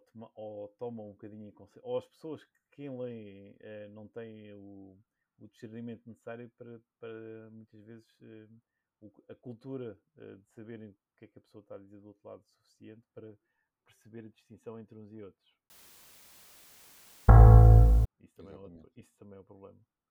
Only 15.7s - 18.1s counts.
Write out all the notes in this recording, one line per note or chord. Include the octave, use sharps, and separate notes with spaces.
A1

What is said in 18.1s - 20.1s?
Isso também, é, outro, isso também é o problema.